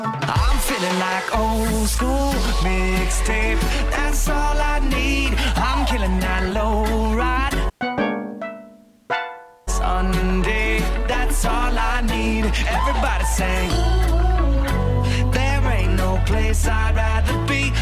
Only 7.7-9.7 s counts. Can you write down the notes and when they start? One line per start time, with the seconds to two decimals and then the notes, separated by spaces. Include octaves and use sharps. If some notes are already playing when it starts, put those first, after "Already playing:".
7.81 B3 F#5
7.98 G#3 A#3 D4 C#5 G5
8.42 E5
9.10 B4 F5 F#5 A5